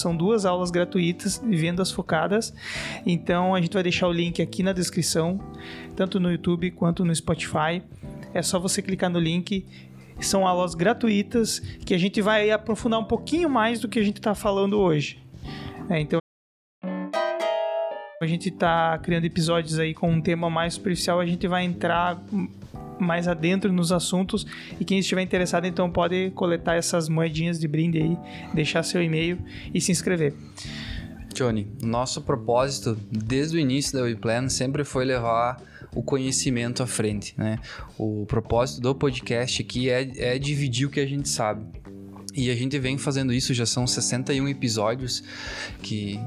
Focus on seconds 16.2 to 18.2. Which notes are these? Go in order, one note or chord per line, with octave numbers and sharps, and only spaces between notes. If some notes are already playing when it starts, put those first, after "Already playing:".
F#3 D4
F4 D#5 E5 G5 B5
G#4 A#4 D#5 E5
D5